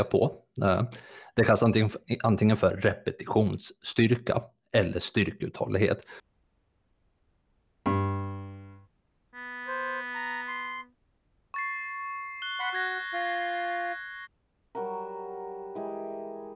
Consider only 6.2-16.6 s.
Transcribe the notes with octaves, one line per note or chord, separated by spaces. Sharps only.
G2
B3
C5
A#5
C6
C#6 A6 C7
F#6 G7
F#5 B5 C6
F#4 F#6 G#6 A#6
F4
F#3 G3 F#4 A#4
E3 G#3 G4